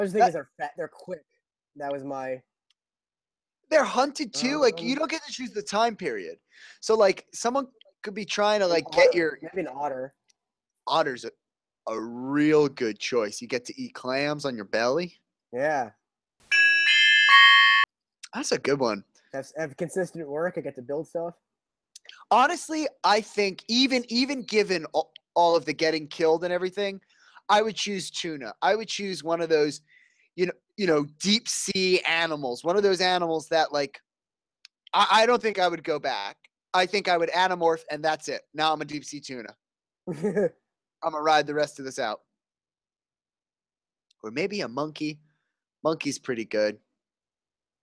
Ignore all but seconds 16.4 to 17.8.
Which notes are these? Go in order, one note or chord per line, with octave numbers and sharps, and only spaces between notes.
G#6 D7 E7 F#7
A6 C7 D#7 F#7 G7
C#6 A#6 C7 C#7 G7